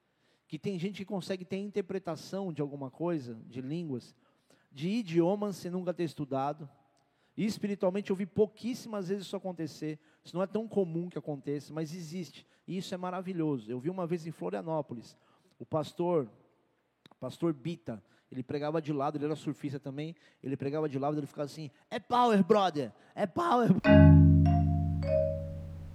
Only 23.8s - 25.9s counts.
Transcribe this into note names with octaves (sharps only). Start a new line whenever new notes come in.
F2 D#3 G#3 C#4 D#5
F5
C#5
D#5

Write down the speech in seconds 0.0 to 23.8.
que tem gente que consegue ter interpretação de alguma coisa, de línguas, de idiomas sem nunca ter estudado. E espiritualmente eu vi pouquíssimas vezes isso acontecer. Isso não é tão comum que aconteça, mas existe. E isso é maravilhoso. Eu vi uma vez em Florianópolis, o pastor, pastor Bita, ele pregava de lado, ele era surfista também, ele pregava de lado, ele ficava assim, é power, brother, é power,